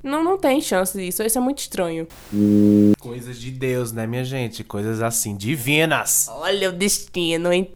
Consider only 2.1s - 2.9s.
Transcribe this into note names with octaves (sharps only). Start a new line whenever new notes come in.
G#2